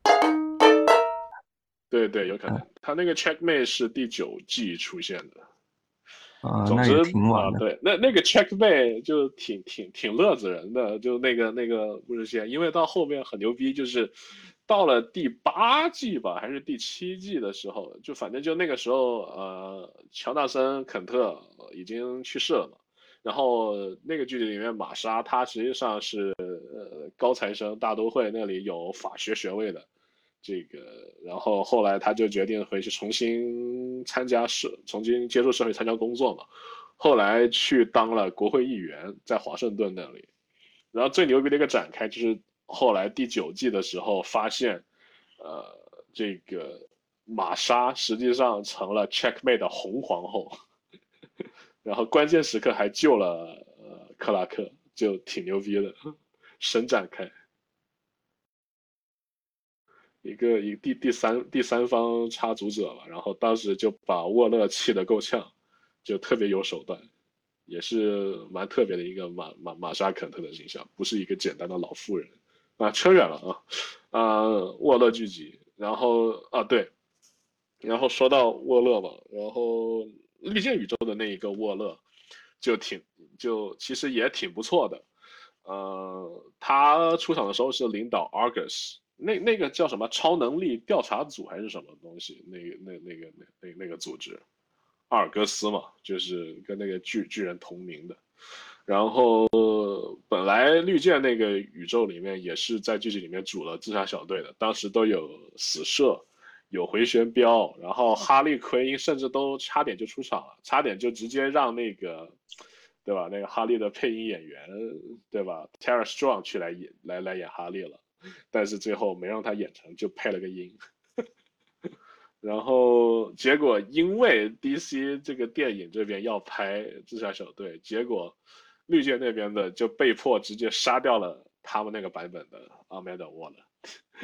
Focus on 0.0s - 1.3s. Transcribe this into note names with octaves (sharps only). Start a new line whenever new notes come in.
G#4 F5
D#4
D#4 A4 D5
A#4 E5